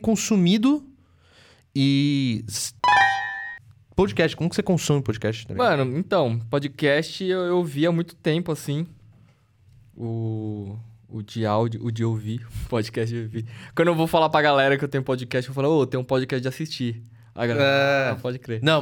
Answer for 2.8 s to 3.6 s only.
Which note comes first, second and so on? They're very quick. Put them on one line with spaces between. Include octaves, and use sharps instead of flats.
B5 G#5 A6 G5 A#6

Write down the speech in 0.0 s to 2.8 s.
consumido e.